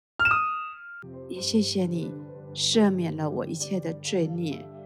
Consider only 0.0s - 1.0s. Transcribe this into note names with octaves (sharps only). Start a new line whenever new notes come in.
F6
E7
D#6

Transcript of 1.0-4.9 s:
也谢谢你赦免了我一切的罪孽。